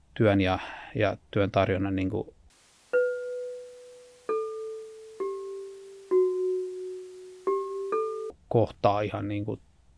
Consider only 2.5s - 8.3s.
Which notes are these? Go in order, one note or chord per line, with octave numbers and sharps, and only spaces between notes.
B4
A4
G4
F#4
G4
A4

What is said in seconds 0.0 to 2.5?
työn ja, ja työn tarjonnan niin kuin